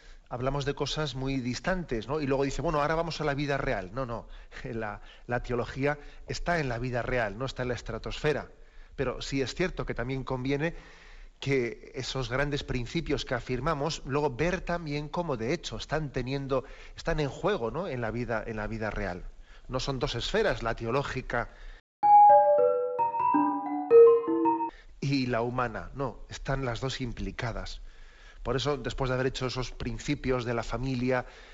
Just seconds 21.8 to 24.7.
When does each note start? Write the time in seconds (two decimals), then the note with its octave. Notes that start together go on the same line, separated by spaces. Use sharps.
22.03 G#5
22.29 D5
22.58 B4
22.99 A#5
23.20 B5
23.34 D4
23.66 F#5
23.91 A#4
24.07 C6
24.27 E4
24.45 A#5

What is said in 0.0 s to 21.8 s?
hablamos de cosas muy distantes, ¿no? Y luego dice, bueno, ahora vamos a la vida real. No, no, la, la teología está en la vida real, no está en la estratosfera. Pero sí es cierto que también conviene que esos grandes principios que afirmamos, luego ver también cómo de hecho están teniendo, están en juego ¿no? en, la vida, en la vida real. No son dos esferas, la teológica